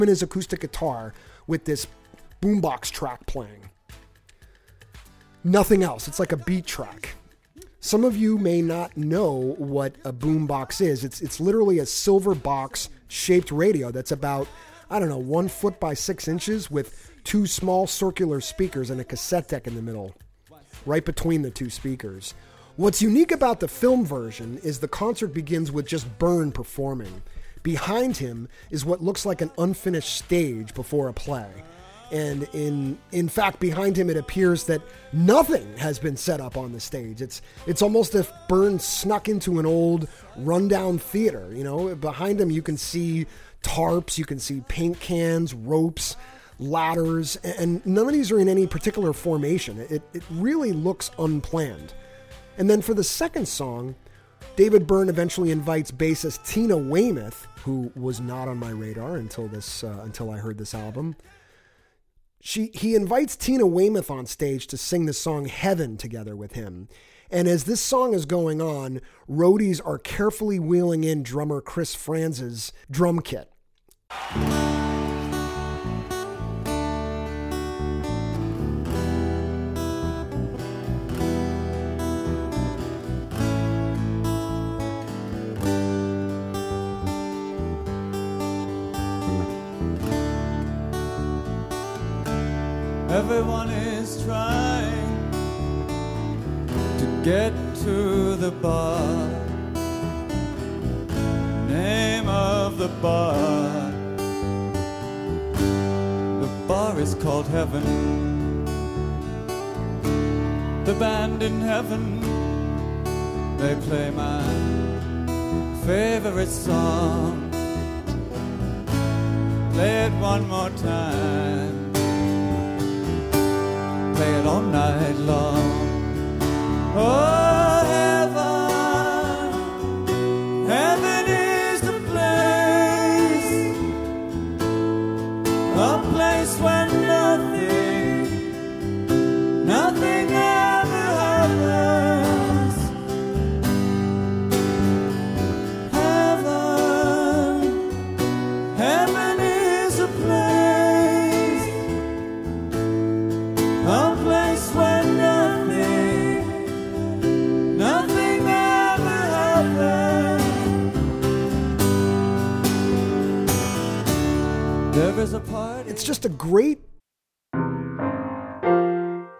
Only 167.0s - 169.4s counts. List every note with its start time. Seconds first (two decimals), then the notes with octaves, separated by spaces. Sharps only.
167.53 E2 C3
167.99 G#1 F#2 C4
168.63 F3 G4 A#4 C5 F5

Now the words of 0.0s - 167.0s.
and his acoustic guitar with this boombox track playing. Nothing else. It's like a beat track. Some of you may not know what a boombox is. It's it's literally a silver box shaped radio that's about I don't know one foot by six inches with two small circular speakers and a cassette deck in the middle, right between the two speakers. What's unique about the film version is the concert begins with just Byrne performing. Behind him is what looks like an unfinished stage before a play. And in in fact, behind him it appears that nothing has been set up on the stage. It's it's almost if Byrne snuck into an old rundown theater. You know, behind him you can see tarps, you can see paint cans, ropes, ladders, and none of these are in any particular formation. It, it really looks unplanned. And then for the second song, David Byrne eventually invites bassist Tina Weymouth, who was not on my radar until this uh, until I heard this album. She he invites Tina Weymouth on stage to sing the song Heaven together with him. And as this song is going on, roadies are carefully wheeling in drummer Chris Frantz's drum kit. Get to the bar. Name of the bar The bar is called heaven. The band in heaven, they play my favorite song. Play it one more time. Play it all night long. Oh, place. A place where nothing, great